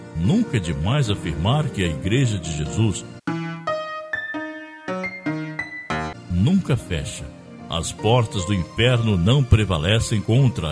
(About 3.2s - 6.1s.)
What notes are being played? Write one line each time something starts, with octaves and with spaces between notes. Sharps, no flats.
E3
D#5
A6
D#4
F#3
C7
D#3
B6
D#2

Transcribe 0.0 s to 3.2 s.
nunca é demais afirmar que a Igreja de Jesus